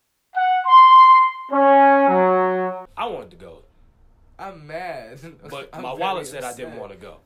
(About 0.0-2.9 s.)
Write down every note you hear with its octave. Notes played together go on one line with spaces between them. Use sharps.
F#5
C6
C#4
F#3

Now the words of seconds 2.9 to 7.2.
I wanted to go, I'm mad. but I'm my wallet said I didn't want to go.